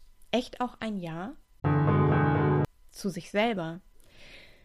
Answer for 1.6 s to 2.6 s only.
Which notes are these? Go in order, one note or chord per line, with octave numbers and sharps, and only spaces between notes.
E2 D3
B2 G#3
E2
B2 G#3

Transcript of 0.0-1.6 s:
echt auch ein Ja